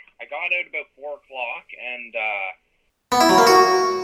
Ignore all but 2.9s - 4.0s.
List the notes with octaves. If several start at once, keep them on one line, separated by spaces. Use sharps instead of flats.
B3
E4
F#3
A#3
F#4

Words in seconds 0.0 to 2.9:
I got out about four o'clock, and uh,